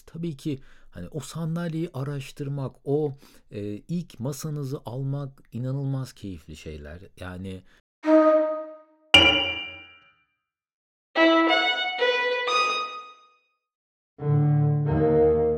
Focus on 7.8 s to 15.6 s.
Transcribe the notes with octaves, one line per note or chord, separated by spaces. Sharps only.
D#4
D7 F7 F#7
E4
F#5
B4
D#6
A2 D3
D#2 A#3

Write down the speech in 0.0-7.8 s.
Tabii ki hani o sandalyeyi araştırmak, o e, ilk masanızı almak inanılmaz keyifli şeyler. Yani